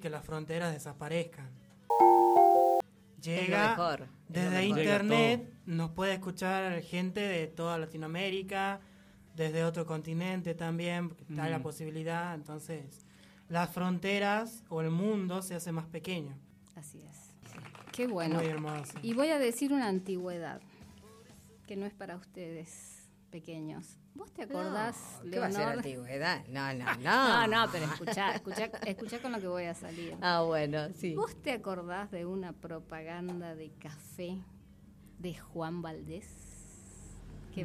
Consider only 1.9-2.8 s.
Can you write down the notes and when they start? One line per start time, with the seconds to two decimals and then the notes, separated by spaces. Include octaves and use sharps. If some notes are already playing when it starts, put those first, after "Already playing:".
Already playing: A#4 D5 G#5 A#5
2.00 F4 G5 A5
2.19 F4
2.36 G4 F5 G5
2.55 C5